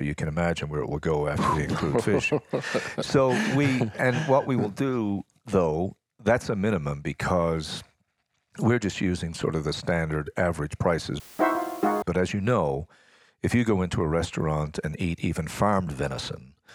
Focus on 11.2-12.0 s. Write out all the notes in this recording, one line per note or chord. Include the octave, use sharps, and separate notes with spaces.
D#4 E4 F#4 C5 E5
F4
G#3 D#4 F4 F#4 G#4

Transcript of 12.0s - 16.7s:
But as you know, if you go into a restaurant and eat even farmed venison,